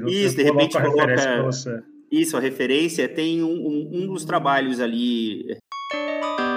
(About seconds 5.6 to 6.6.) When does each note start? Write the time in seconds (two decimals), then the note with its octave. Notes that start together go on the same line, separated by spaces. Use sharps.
5.72 C#6
5.90 D4 C#5 D5 C#7
6.08 D#5
6.22 B5 D6 D#6
6.38 B3 G4 D5 D6 G6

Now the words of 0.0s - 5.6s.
Isso, de repente coloca... Isso, a referência tem um, um, um, dos trabalhos ali